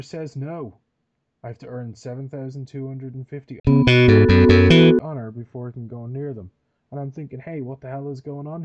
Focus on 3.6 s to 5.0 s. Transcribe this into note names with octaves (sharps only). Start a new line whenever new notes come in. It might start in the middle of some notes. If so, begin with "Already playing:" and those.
C#3 B3
B2 F#4
G#2 A4
F#2 B3
F#2 B3
E3 F#4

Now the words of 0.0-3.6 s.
says no. I have to earn 7,250